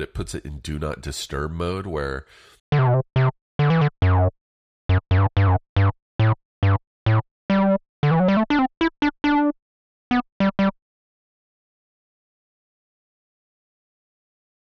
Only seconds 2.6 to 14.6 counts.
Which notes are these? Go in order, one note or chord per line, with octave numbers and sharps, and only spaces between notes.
D3
C3
B2
C3
C3
D3
E3
D3
F#2
F#2
F#2
G2
G2
F#2
G2
A2
G2
A2
G3
D3
E3
F#3
G3
A3
D4
C4
E4
D4
D4
B3
G3
G3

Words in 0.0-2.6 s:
it puts it in do not disturb mode where